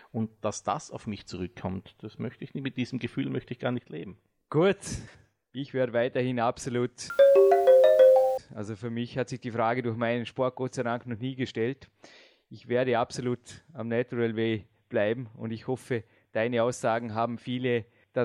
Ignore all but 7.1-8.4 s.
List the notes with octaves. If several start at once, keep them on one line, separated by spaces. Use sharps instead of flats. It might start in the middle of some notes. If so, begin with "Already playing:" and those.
Already playing: F6
C#5
G4
F5
C5
D#5
C5
G5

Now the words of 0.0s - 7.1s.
und dass das auf mich zurückkommt. Das möchte ich nicht, mit diesem Gefühl möchte ich gar nicht leben. Gut. Ich werde weiterhin absolut,